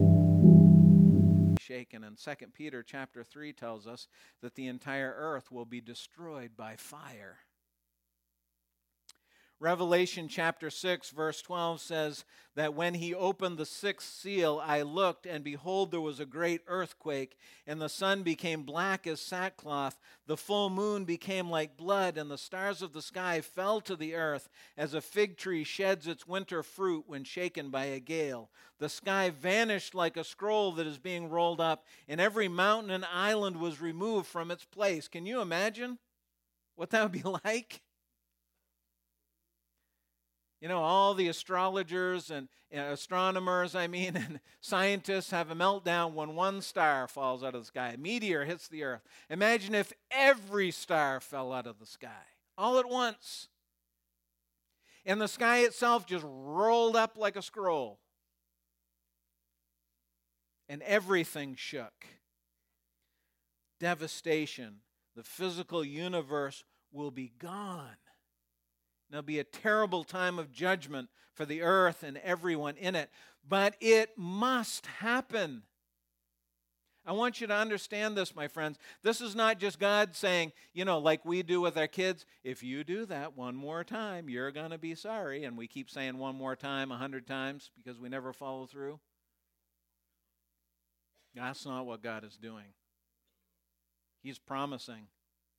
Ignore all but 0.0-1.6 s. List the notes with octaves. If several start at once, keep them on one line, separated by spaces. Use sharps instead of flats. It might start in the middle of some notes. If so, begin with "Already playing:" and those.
Already playing: G2 E3 G3
G2 E3 G3
G2 E3 G3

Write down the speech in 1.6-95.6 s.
shaken. And 2 Peter chapter 3 tells us that the entire earth will be destroyed by fire. Revelation chapter 6, verse 12 says that when he opened the sixth seal, I looked, and behold, there was a great earthquake, and the sun became black as sackcloth. The full moon became like blood, and the stars of the sky fell to the earth, as a fig tree sheds its winter fruit when shaken by a gale. The sky vanished like a scroll that is being rolled up, and every mountain and island was removed from its place. Can you imagine what that would be like? You know, all the astrologers and astronomers, I mean, and scientists have a meltdown when one star falls out of the sky. A meteor hits the earth. Imagine if every star fell out of the sky all at once. And the sky itself just rolled up like a scroll. And everything shook. Devastation. The physical universe will be gone. There'll be a terrible time of judgment for the earth and everyone in it. But it must happen. I want you to understand this, my friends. This is not just God saying, you know, like we do with our kids, if you do that one more time, you're going to be sorry. And we keep saying one more time a hundred times because we never follow through. That's not what God is doing. He's promising